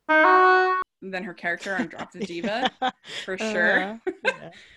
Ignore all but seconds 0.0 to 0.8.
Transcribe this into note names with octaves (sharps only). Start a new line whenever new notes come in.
D#4
F#4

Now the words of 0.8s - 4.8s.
than her character on drop dead diva for sure Uh, yeah.